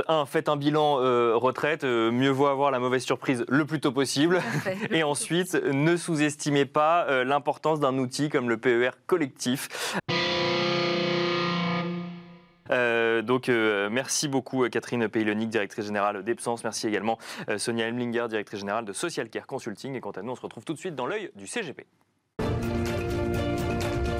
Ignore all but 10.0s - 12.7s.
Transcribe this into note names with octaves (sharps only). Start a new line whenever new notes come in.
F3 B4